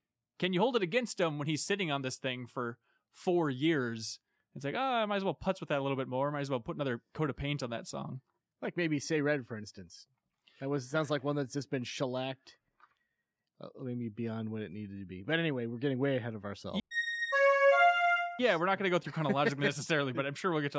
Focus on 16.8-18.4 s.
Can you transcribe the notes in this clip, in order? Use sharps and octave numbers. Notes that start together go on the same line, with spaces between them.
A#6
C#5
F5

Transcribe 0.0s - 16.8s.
can you hold it against him when he's sitting on this thing for four years? It's like, oh, I might as well putz with that a little bit more. Might as well put another coat of paint on that song. like maybe Say Red, for instance. That was sounds like one that's just been shellacked, uh, maybe beyond what it needed to be. But anyway, we're getting way ahead of ourselves.